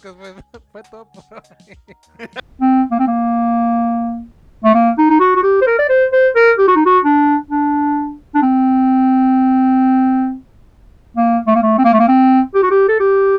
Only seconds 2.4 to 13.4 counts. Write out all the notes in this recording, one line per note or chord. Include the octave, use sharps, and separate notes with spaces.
C4
A#3
C4
A#3
A3
A#3
D#4
D#4
F#4
F#4
G4
C5
A#4
D5
C5
C5
A#4
G4
F#4
D#4
F#4
D4
D4
D4
C4
A#3
A3
A#3
A3
C4
A#3
A3
A#3
C4
G4
F#4
G4
A4
G4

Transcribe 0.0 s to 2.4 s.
fue, todo por